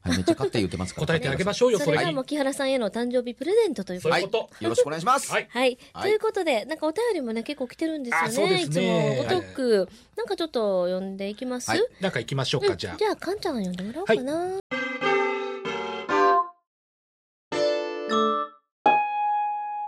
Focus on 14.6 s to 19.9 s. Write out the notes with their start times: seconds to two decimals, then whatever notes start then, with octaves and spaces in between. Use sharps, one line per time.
14.71 B3
15.01 B3 G4 A4
15.65 F#2 A3
16.09 B3 D4 F4 G4
17.52 D4 E4 F4 A4 B4
18.09 A3 D6 E6 A6
18.86 G#5